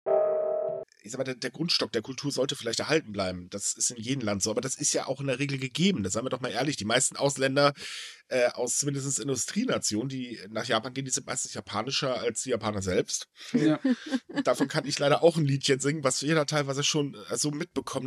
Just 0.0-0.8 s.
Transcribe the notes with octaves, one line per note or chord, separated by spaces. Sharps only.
G4 A4 A#4 C#5 D#5 E5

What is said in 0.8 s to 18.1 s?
ich sag mal, der, der Grundstock der Kultur sollte vielleicht erhalten bleiben. Das ist in jedem Land so, aber das ist ja auch in der Regel gegeben. Das sagen wir doch mal ehrlich. Die meisten Ausländer äh, aus zumindest Industrienationen, die nach Japan gehen, die sind meistens japanischer als die Japaner selbst. Ja. Davon kann ich leider auch ein Liedchen singen, was jeder teilweise schon äh, so mitbekommen.